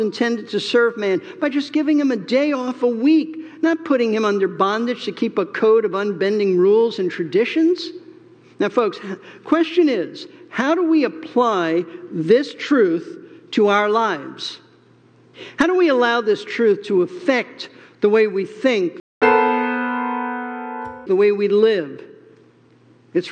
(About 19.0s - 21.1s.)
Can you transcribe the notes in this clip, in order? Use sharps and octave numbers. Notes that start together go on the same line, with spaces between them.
B3 A4 A#4 C5 C7 E7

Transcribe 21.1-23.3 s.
the way we live? It's